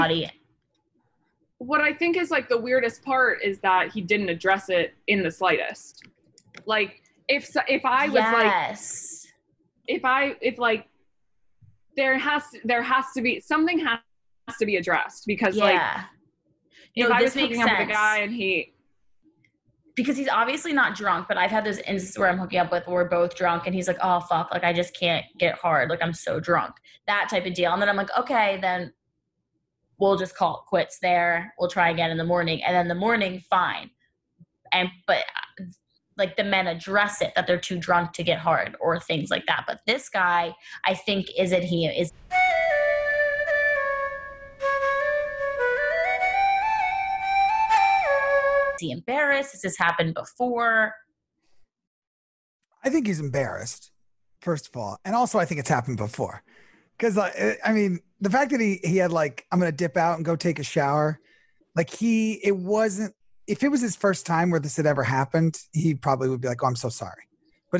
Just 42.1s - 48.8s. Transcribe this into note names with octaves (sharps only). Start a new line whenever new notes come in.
F#5
E5
D5
E5
D5
C#5
C#5
C#5
D5
C#5
B4
D5
E5
F#5
F#5
G5
A5
F#5
G5
G5
A5
A5
G5
C#5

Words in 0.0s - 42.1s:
body. what I think is like the weirdest part is that he didn't address it in the slightest. Like if if I was like if I if like there has to, there has to be something has to be addressed because like Yeah. if I was hooking up with a guy and he because he's obviously not drunk, but I've had those instances where I'm hooking up with we're both drunk and he's like, Oh fuck, like I just can't get hard. Like I'm so drunk. That type of deal. And then I'm like, okay, then we'll just call it quits there. We'll try again in the morning. And then the morning, fine. And but like the men address it that they're too drunk to get hard or things like that. But this guy, I think, is it he is